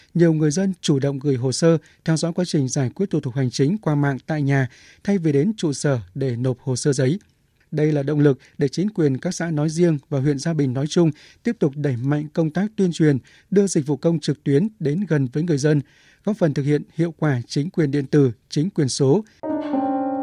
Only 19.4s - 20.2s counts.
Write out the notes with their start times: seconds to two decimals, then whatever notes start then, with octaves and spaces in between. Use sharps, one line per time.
19.43 D#4
19.50 D4
19.73 C4
19.79 C#4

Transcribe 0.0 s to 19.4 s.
Nhiều người dân chủ động gửi hồ sơ, theo dõi quá trình giải quyết thủ tục hành chính qua mạng tại nhà thay vì đến trụ sở để nộp hồ sơ giấy. Đây là động lực để chính quyền các xã nói riêng và huyện Gia Bình nói chung tiếp tục đẩy mạnh công tác tuyên truyền, đưa dịch vụ công trực tuyến đến gần với người dân, góp phần thực hiện hiệu quả chính quyền điện tử, chính quyền số,